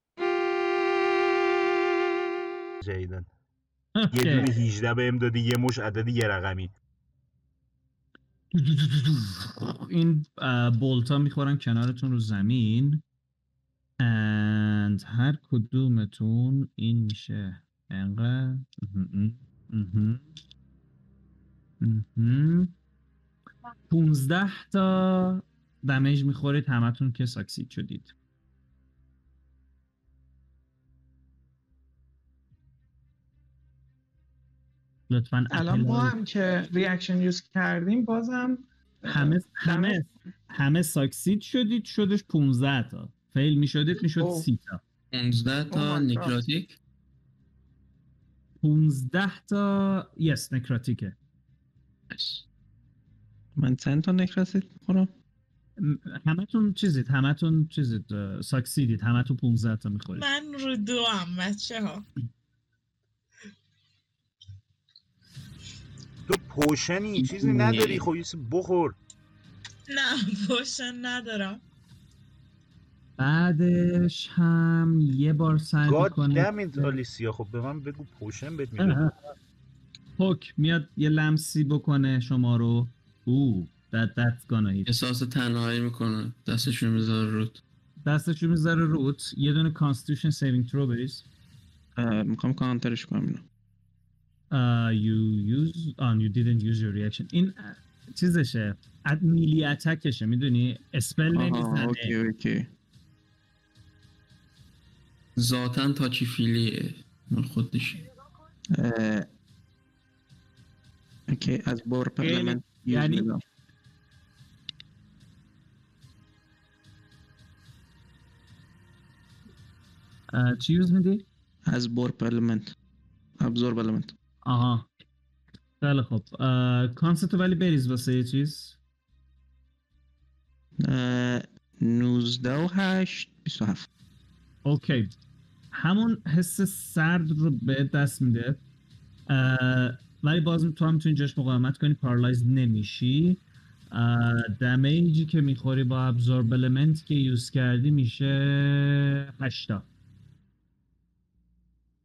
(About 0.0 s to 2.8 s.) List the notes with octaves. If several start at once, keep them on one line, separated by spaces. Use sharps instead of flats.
F4 G4